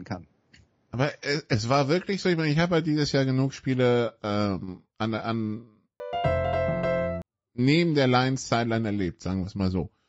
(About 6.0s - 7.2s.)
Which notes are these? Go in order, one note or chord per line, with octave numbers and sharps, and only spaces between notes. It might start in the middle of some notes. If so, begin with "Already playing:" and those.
Already playing: B4 D5
F5
F1 C5 E5
F5
C5 E5
F2
C5 E5